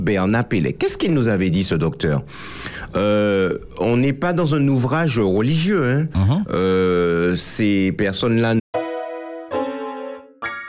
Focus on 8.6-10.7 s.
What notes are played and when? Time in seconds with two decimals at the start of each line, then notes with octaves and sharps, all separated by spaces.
8.74 E4 B4 D#5 F#5
9.51 C4 C#4 A4 C5 C#5
10.42 D6 F6 G#6 A#6 C#7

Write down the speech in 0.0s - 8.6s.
Bernard Pellet, qu'est-ce qu'il nous avait dit ce docteur? On n'est pas dans un ouvrage religieux. Hein? Euh, ces personnes-là